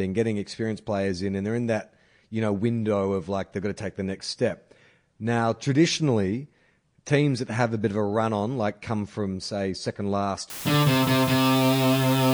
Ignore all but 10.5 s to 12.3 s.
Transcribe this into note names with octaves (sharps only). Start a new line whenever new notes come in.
D3
C3
C3
C3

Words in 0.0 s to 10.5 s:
been getting experienced players in, and they're in that you know window of like they've got to take the next step. Now, traditionally, teams that have a bit of a run on, like come from say second last